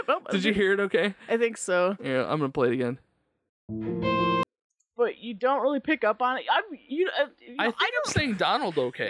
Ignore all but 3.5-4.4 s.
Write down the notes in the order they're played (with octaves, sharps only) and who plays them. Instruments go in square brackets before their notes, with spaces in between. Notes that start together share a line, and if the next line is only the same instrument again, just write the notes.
[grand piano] A2
F3 A#3
[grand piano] A2 [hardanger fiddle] C5
[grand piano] F3 A#3